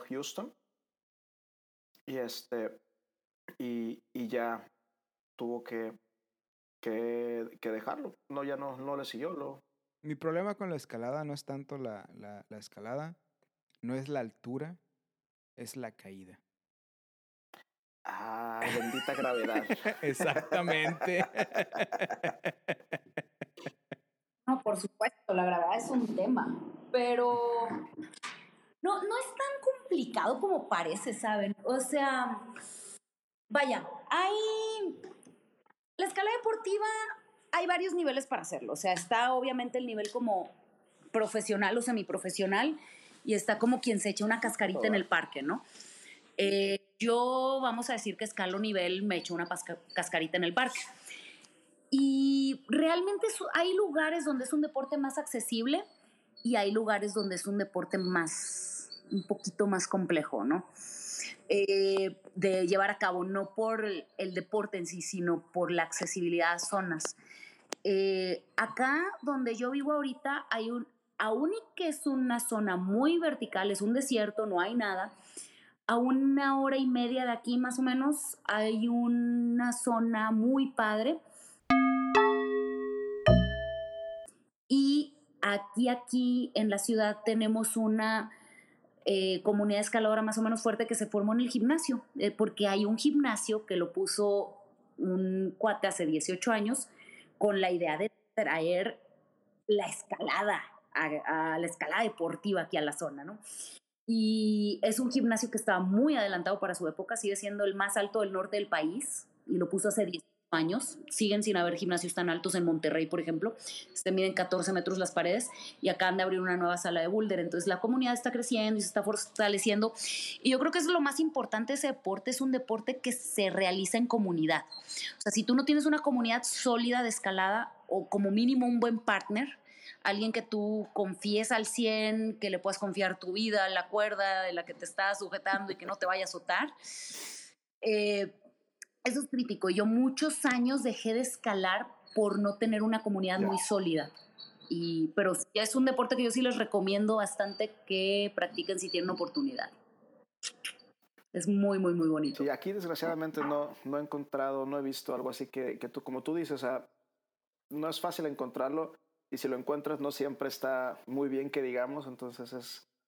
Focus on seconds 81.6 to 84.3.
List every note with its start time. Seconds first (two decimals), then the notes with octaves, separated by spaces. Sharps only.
81.70 C4
82.15 G#4 A5 E6
83.26 B1 B2 D#5 E5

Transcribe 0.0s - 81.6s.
Houston. Y este, y, y ya tuvo que, que, que dejarlo. No, ya no, no le siguió. Lo, Mi problema con la escalada no es tanto la, la, la escalada, no es la altura, es la caída. ah, bendita gravedad. Exactamente. No, por supuesto, la gravedad es un tema, pero no, no es tan complicado como parece, ¿saben? O sea, vaya, hay... La escala deportiva, hay varios niveles para hacerlo. O sea, está obviamente el nivel como profesional o semiprofesional y está como quien se echa una cascarita en el parque, ¿no? Eh, yo, vamos a decir que escalo nivel, me echo una cascarita en el parque. Y realmente hay lugares donde es un deporte más accesible y hay lugares donde es un deporte más, un poquito más complejo, ¿no? Eh, de llevar a cabo, no por el, el deporte en sí, sino por la accesibilidad a zonas. Eh, acá donde yo vivo ahorita hay un, aún y que es una zona muy vertical, es un desierto, no hay nada, a una hora y media de aquí más o menos hay una zona muy padre